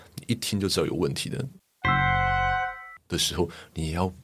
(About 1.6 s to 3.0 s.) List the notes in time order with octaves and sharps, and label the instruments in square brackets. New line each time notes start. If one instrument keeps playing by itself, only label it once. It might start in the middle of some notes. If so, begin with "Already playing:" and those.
[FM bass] F#1 [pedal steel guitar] C5 [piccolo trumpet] F#5 [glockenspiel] E6 B6